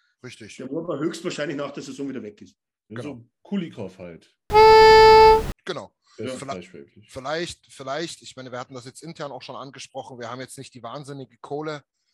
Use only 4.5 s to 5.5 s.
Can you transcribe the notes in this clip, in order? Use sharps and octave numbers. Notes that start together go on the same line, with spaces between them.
A4